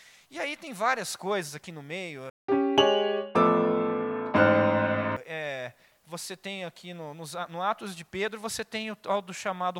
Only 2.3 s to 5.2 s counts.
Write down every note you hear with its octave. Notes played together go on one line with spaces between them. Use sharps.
C#4 G4
G#3 G4 C#5 G#5 F7 F#7
A1 F3 A3 B3 D6 E6
A1 G#2 C5 F6 F#6